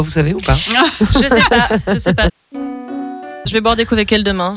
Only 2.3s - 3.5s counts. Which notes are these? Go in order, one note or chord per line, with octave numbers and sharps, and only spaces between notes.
B3 C#4
C#4 F#4
D4